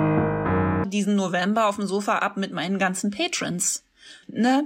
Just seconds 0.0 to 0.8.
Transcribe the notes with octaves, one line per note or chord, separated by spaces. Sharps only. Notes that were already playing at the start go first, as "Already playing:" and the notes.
Already playing: G#1 D#3
G#1
F#2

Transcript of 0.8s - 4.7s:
diesen November auf dem Sofa ab mit meinen ganzen Patrons. Ne,